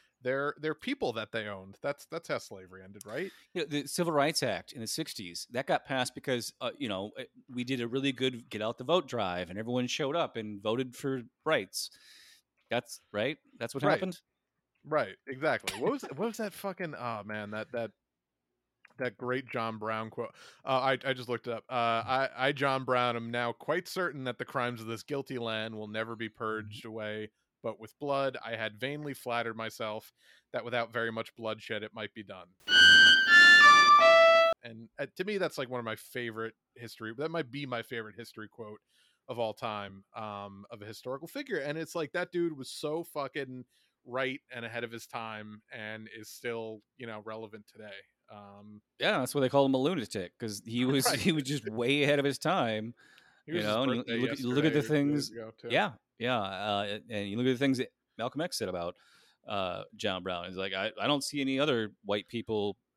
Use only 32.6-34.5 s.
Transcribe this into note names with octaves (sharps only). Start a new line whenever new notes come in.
F#6 G6
F6 A6
D6
E5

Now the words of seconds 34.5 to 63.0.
And uh, to me, that's like one of my favorite history. That might be my favorite history quote of all time um, of a historical figure. And it's like that dude was so fucking right and ahead of his time and is still you know relevant today um Yeah, that's why they call him a lunatic because he was Right. he was just way ahead of his time. You know, and you- look- you look at the yesterday, or two things- days ago, too. Yeah, yeah, uh, and you look at the things that Malcolm X said about uh, John Brown. He's like, I, I don't see any other white people